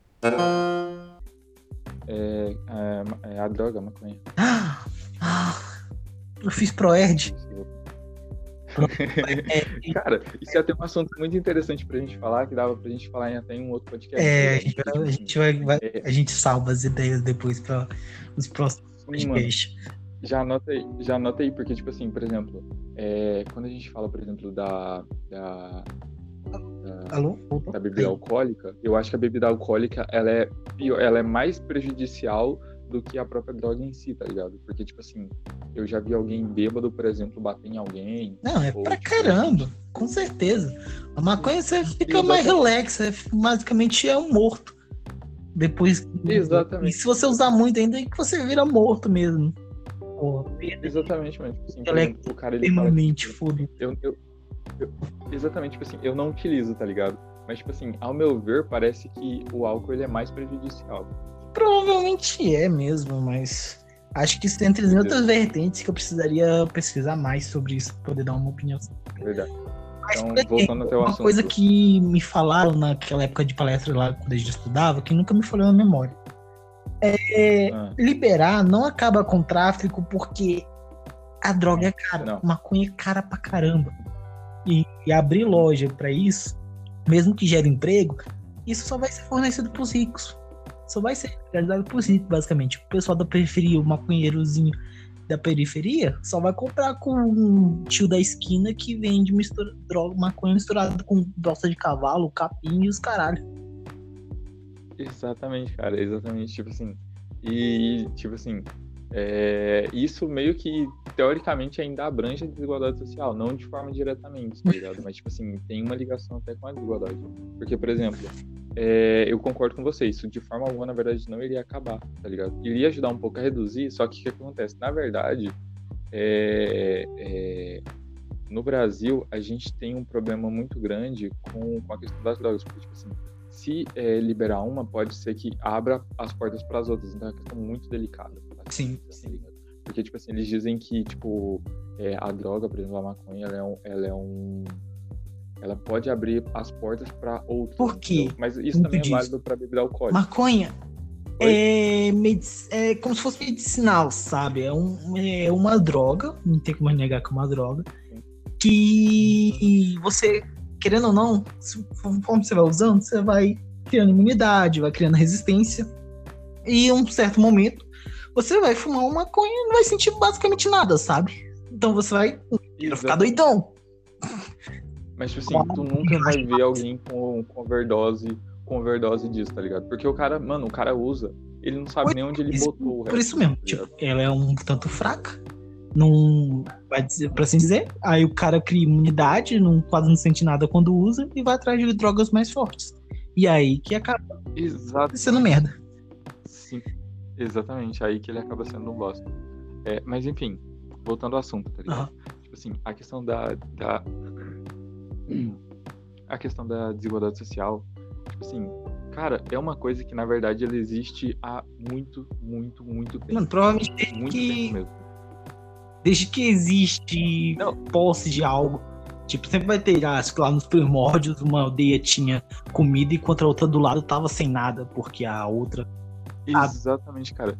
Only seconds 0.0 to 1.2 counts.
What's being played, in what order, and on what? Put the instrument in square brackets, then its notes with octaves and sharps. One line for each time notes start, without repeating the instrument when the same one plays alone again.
[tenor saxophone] A#2
B2
F3